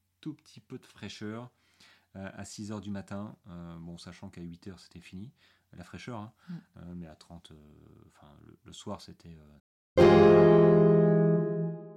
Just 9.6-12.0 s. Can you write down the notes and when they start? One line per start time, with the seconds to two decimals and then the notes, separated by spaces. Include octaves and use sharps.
9.98 E3 G#3 F4 G4 C5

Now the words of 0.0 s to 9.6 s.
tout petit peu de fraîcheur euh, à 6 heures du matin. Euh, bon, sachant qu'à 8 heures, c'était fini, la fraîcheur, hein. mm. mais à 30, enfin, le, soir, c'était,